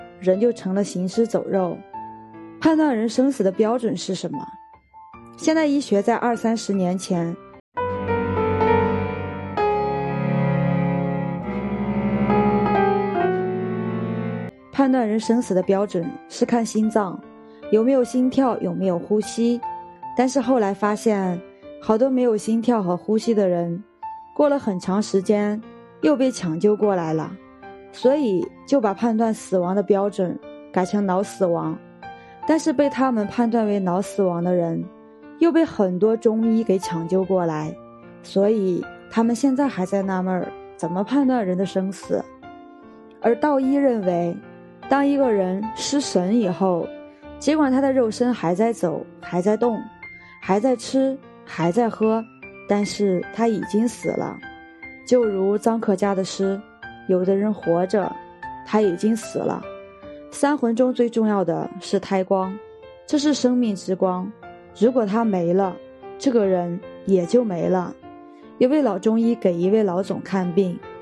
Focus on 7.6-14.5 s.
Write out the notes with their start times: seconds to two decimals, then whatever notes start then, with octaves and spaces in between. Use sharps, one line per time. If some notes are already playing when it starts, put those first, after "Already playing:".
7.77 G1 F#2 D3 G3 B3 B4
8.08 A#4
8.37 A4
8.61 A4
8.67 A#4
9.57 C#2 C#3 F3 G#4
11.39 C#2 B2 G3
12.30 G#4
12.66 G#4
12.75 G4
13.15 F4
13.19 A#2 F3 A3 F#4